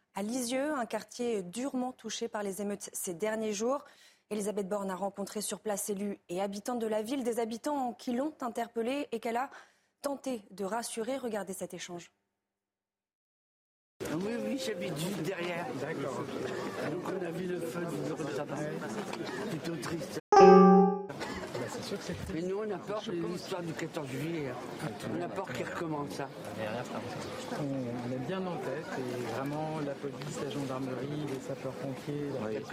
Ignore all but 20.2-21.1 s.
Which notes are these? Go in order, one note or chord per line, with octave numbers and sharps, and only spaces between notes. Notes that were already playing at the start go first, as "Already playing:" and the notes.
F#3 G4 G#4